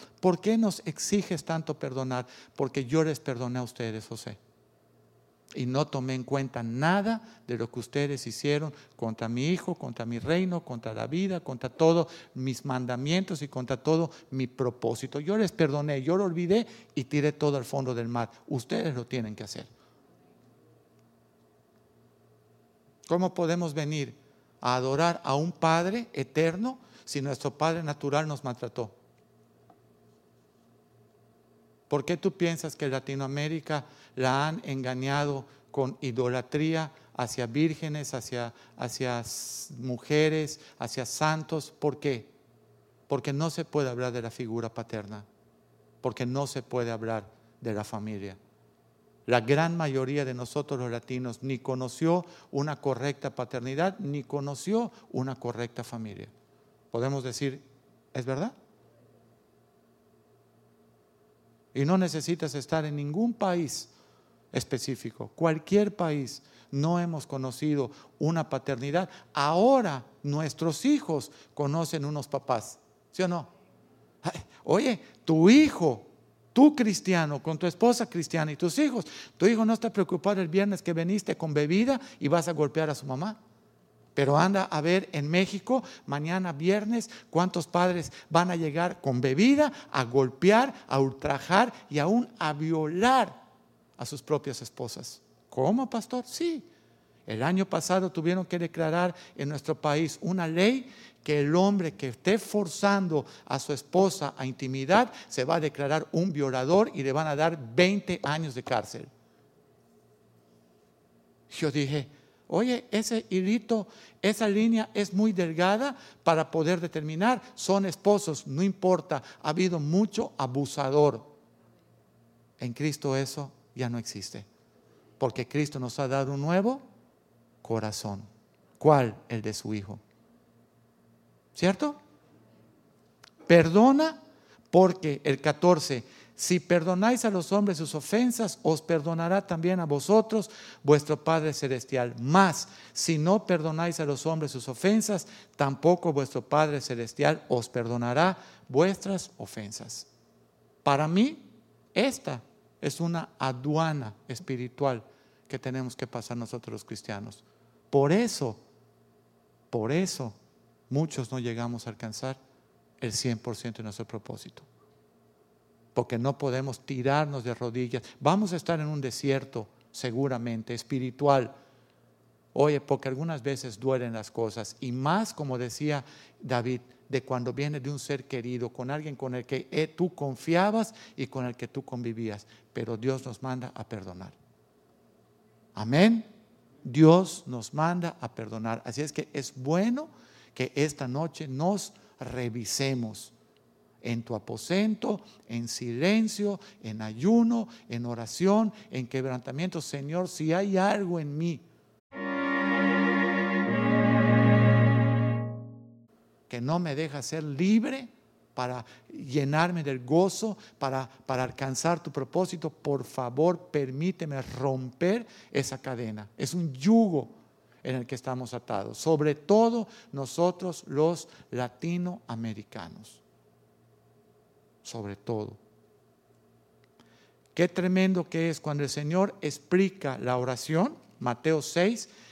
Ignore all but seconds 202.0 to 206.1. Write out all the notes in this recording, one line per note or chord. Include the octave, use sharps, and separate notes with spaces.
G3 C#4 F4 A#4
A#2 G#3 C#4